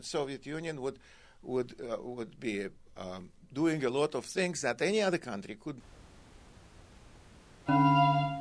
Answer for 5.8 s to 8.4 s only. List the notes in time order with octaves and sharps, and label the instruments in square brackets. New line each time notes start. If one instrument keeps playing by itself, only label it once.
[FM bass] D3 [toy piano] C#4 [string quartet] F5 [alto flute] B5